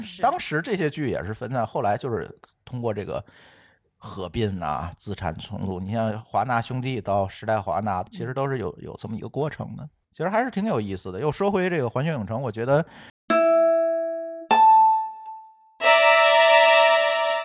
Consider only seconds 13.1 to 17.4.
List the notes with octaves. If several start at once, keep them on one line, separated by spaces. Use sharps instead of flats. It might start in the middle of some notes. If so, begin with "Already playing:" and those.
E4
A5
D5 E5 A#5